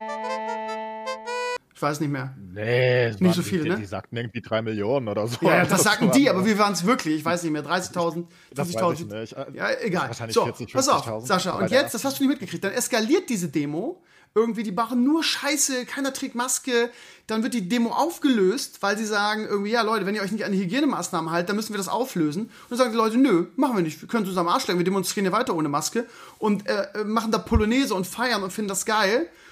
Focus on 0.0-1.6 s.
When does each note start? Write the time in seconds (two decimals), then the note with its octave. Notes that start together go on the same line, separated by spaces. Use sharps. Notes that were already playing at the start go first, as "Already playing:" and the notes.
Already playing: A3
0.08 D5
0.23 B4
0.29 C5
0.48 A#4
0.68 A4
1.07 C5
1.27 B4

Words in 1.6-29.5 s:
Ich weiß nicht mehr. Nee, nicht so viele, die, ne? Die sagten irgendwie drei Millionen oder so. Ja, ja das sagten die, aber wie waren es wirklich? Ich weiß nicht mehr. 30.000, 50.000. Ja, egal. So, 40, pass auf, Sascha. Und jetzt, das hast du nicht mitgekriegt, dann eskaliert diese Demo. Irgendwie, die machen nur Scheiße, keiner trägt Maske. Dann wird die Demo aufgelöst, weil sie sagen irgendwie, ja Leute, wenn ihr euch nicht an die Hygienemaßnahmen haltet, dann müssen wir das auflösen. Und dann sagen die Leute, nö, machen wir nicht. Wir können zusammen Arsch legen, wir demonstrieren ja weiter ohne Maske und äh, äh, machen da Polonaise und feiern und finden das geil.